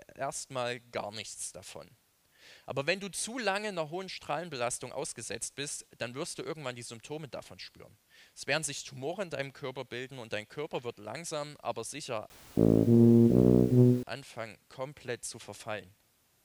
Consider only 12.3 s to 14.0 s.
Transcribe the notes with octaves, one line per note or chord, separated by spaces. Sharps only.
A1
A#2
B1
B2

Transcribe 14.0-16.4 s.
anfangen, komplett zu verfallen.